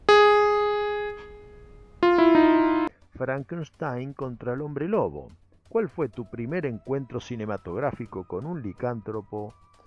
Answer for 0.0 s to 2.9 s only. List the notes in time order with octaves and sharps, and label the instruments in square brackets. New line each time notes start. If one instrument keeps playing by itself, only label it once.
[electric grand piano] G#4
F4
E4
D#4